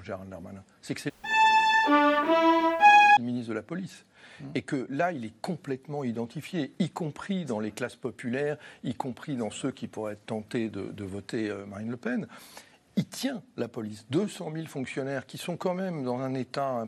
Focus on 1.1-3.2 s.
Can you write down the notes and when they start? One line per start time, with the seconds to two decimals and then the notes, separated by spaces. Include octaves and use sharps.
1.27 A5
1.89 D4
2.27 E4
2.81 G#5